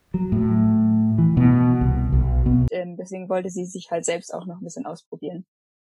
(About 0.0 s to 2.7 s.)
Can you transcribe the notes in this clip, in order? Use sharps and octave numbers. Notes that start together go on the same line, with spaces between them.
F#3
A2
E3
B2
C2
B1
B2